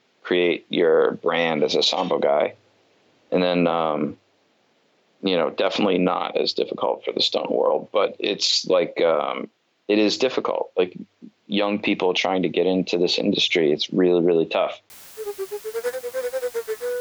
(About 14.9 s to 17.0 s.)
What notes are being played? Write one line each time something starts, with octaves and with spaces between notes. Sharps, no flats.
A4
G#4
G4
G#4
A4
A#4
B4
C5
B4
C5
B4
C5
B4
A#4
A4
B4